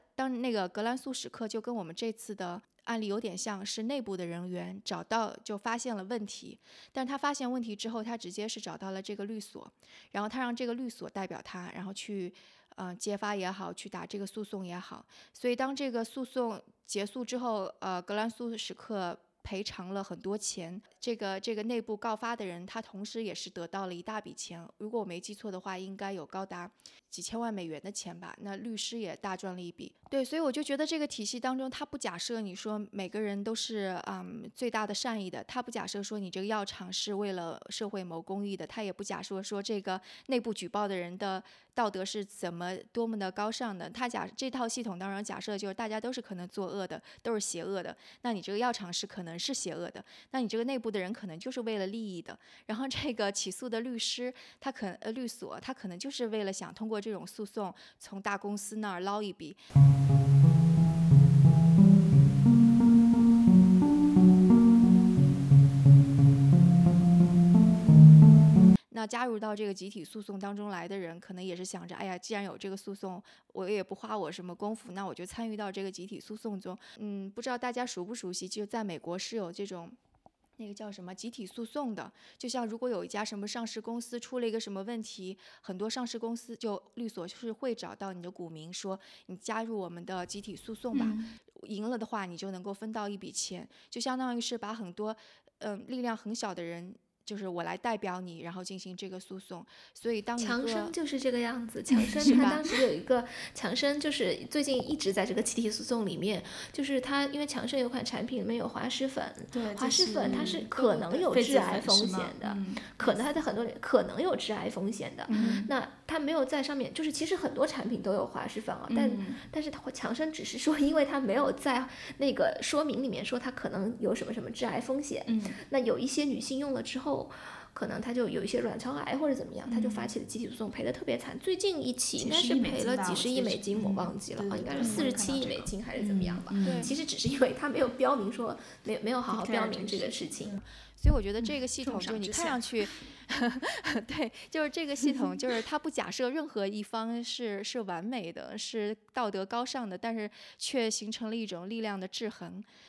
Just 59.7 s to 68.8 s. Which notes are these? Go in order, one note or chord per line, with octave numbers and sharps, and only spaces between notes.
C#3
C#3
E3
E3
C#3
E3
G3
C#3
A#3
A#3
A#3
F#3
D4
F#3
A#3
F#3
C#3
C#3
C#3
C#3
F3
F3
F3
A3
D#3
A3
F#3